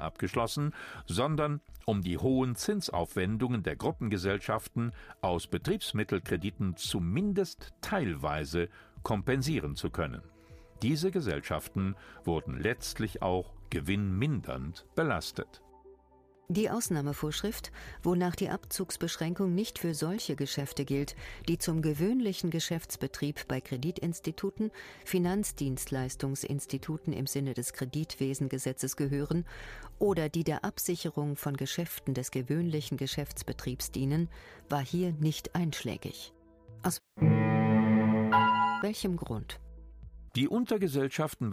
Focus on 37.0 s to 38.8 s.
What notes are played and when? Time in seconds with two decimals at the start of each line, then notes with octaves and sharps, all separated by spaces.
37.22 A2 D#3
38.32 G#5 B5 F6